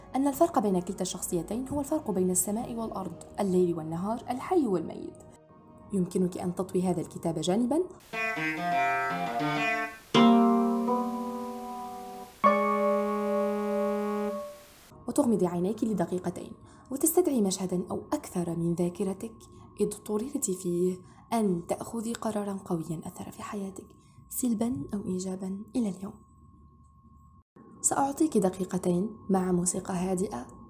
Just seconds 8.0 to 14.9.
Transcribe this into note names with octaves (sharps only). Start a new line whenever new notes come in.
A3
D#3
F3
C3
F2
A#2
D3
A3
G3 A#3 C4
B3
G#3 D5 C#6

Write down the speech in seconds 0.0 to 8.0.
أن الفرق بين كلتا الشخصيتين هو الفرق بين السماء والأرض الليل والنهار الحي والميت. يمكنك أن تطوي هذا الكتاب جانبا